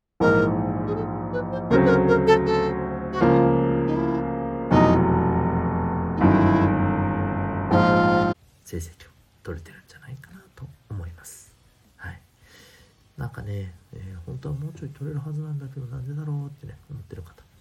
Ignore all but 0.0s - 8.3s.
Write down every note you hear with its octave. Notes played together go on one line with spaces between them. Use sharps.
A#1 G#2 E3 G#3 A#4
G#4
A4
B4
C5
D2 C#3 F#3 A3 C4 A#4
B4
A#4
A#4
A4
A4
F#4
C#2 C#3 F3 A#3 F4
D#4
E4
F1 E2 B2 F#3 D#4
D#4
G1 F#2 D#3 E4
A#1 G#2 F3 F4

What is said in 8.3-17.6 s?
成績を取れてるんじゃないかなと思います。はい。なんかね、えー、本当はもうちょい取れるはずなんだけどなんでだろうってね思ってる方